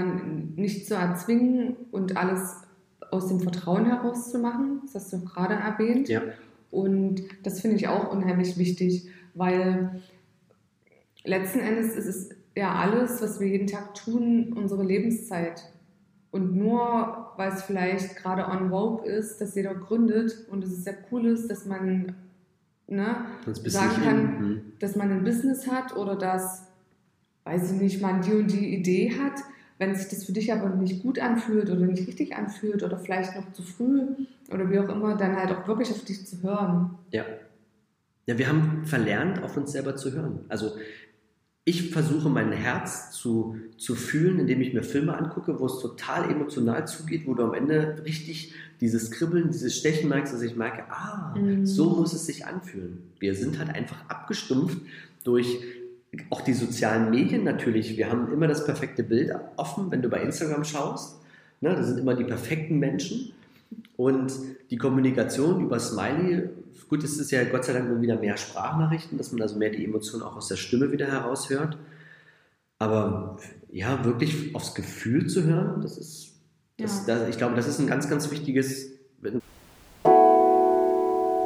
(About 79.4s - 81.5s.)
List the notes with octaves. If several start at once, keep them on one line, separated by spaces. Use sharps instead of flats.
A3 B3 E4 F#4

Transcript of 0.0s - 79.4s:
nicht zu erzwingen und alles aus dem Vertrauen heraus zu machen. Das hast du gerade erwähnt. Ja. Und das finde ich auch unheimlich wichtig, weil letzten Endes ist es ja alles, was wir jeden Tag tun, unsere Lebenszeit. Und nur weil es vielleicht gerade on vogue ist, dass jeder gründet und es ist sehr cool ist, dass man ne, sagen kann, mhm. dass man ein Business hat oder dass, weiß ich nicht, man die und die Idee hat. Wenn sich das für dich aber nicht gut anfühlt oder nicht richtig anfühlt oder vielleicht noch zu früh oder wie auch immer, dann halt auch wirklich auf dich zu hören. Ja. Ja, wir haben verlernt, auf uns selber zu hören. Also ich versuche mein Herz zu, zu fühlen, indem ich mir Filme angucke, wo es total emotional zugeht, wo du am Ende richtig dieses Kribbeln, dieses Stechen merkst, dass ich merke, ah, mhm. so muss es sich anfühlen. Wir sind halt einfach abgestumpft durch auch die sozialen Medien natürlich. Wir haben immer das perfekte Bild offen, wenn du bei Instagram schaust. Ne, das sind immer die perfekten Menschen. Und die Kommunikation über Smiley gut, es ist ja Gott sei Dank nur wieder mehr Sprachnachrichten, dass man also mehr die Emotionen auch aus der Stimme wieder heraushört. Aber ja, wirklich aufs Gefühl zu hören, das ist, das, ja. das, ich glaube, das ist ein ganz, ganz wichtiges, eine